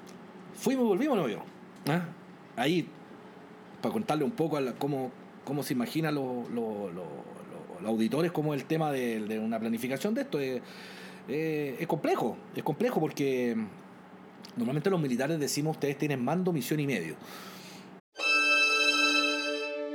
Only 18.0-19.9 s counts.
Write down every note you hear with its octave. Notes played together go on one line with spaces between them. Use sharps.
D4 A4 E6 G6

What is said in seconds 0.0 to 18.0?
Fuimos y volvimos a Nueva York. ¿Ah? Ahí, para contarle un poco a la- cómo, cómo se imaginan los, los- los- los- auditores como el tema de, de una planificación de esto. Es, eh, es complejo, es complejo porque normalmente los militares decimos ustedes tienen mando, misión y medio.